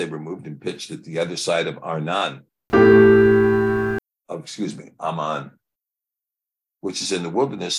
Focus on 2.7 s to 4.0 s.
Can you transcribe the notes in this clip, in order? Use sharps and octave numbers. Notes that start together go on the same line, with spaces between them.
A2 A3 G4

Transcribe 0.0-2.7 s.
removed and pitched at the other side of Arnon,